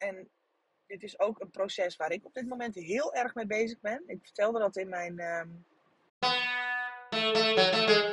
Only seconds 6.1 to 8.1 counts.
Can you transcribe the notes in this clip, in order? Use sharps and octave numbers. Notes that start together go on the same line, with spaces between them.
B3
A3
A3
F#3
A3
G#3